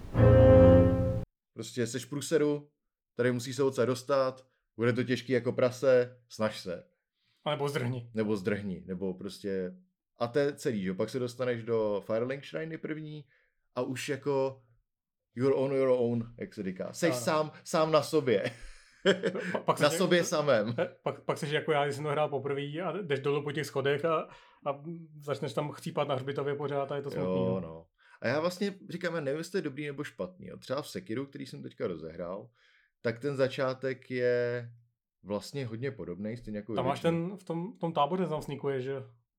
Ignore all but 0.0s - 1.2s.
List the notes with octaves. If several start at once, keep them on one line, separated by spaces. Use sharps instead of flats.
A#1 F2 G#2 F3 C4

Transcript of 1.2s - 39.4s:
prostě seš v průseru, tady musíš se odsaď dostat, bude to těžký jako prase, snaž se. A nebo zdrhni. Nebo zdrhni, nebo prostě... A to je celý, že pak se dostaneš do Firelink Shrine první a už jako You're on your own, jak se říká. Jsi sám, sám na sobě. Pa, pak na sobě jako, samém. Pak, pak jsi jako já, když jsem to hrál poprvé a jdeš dolů po těch schodech a, a začneš tam chcípat na hřbitově pořád a je to smutný. Jo, no. no. A já vlastně říkám, já nevím, jestli je dobrý nebo špatný. Jo. Třeba v Sekiru, který jsem teďka rozehrál, tak ten začátek je vlastně hodně podobný, stejně jako Tam máš ten, v tom, tom táboře tam sníkuje, že?